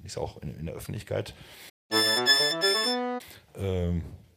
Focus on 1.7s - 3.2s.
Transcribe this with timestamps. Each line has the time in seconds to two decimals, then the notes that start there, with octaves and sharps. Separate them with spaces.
1.92 A2 A6
2.04 A2
2.16 B2
2.27 C#3 A6
2.39 D3
2.51 E3
2.62 G3 A6
2.74 A3
2.85 B3